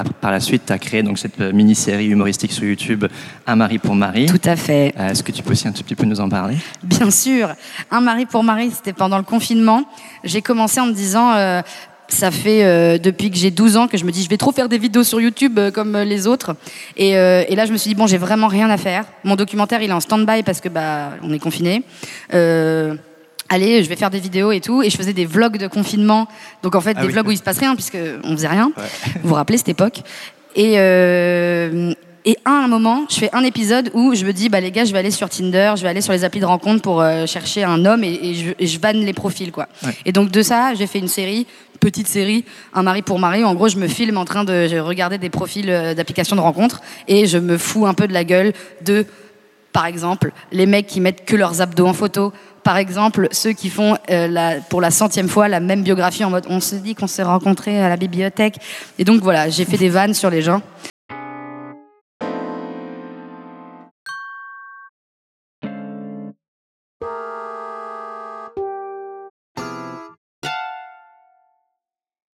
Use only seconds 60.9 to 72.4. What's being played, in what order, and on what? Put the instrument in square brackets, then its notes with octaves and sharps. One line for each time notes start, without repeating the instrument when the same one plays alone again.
[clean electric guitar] C3 B3 [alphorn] D4 [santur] G#4
[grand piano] F3 A3 B3 C4 D4 D#4
[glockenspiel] C#6 G6
[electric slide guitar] D3 G#3 C#4 A4 C5 F5
[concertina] A3 G4 G#4 [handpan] A#4
[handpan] G4
[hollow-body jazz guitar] C3 F3 B3 [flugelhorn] E4 [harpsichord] G#4 [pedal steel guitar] A5 D6 F6
[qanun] F5 F#5 A5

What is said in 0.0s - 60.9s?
par la suite, tu as créé donc, cette mini-série humoristique sur YouTube, Un mari pour Marie. Tout à fait. Est-ce que tu peux aussi un tout petit peu nous en parler? Bien sûr. Un mari pour Marie, c'était pendant le confinement. J'ai commencé en me disant ça fait euh, depuis que j'ai 12 ans que je me dis je vais trop faire des vidéos sur YouTube euh, comme euh, les autres. Et, et, là je me suis dit bon j'ai vraiment rien à faire. Mon documentaire il est en stand-by parce que bah on est confiné. allez je vais faire des vidéos et tout. Et je faisais des vlogs de confinement. Donc en fait ah des vlogs où il se passe rien puisque on faisait rien. Vous vous rappelez cette époque? Et, et à un moment, je fais un épisode où je me dis, bah les gars, je vais aller sur Tinder, je vais aller sur les applis de rencontre pour euh, chercher un homme et, je, vanne les profils, quoi. Et donc de ça, j'ai fait une série, petite série, un mari pour mari. En gros, je me filme en train de regarder des profils euh, d'applications de rencontre et je me fous un peu de la gueule de, par exemple, les mecs qui mettent que leurs abdos en photo, par exemple, ceux qui font euh, la, pour la centième fois la même biographie en mode on se dit qu'on s'est rencontrés à la bibliothèque. Et donc voilà, j'ai fait des vannes sur les gens.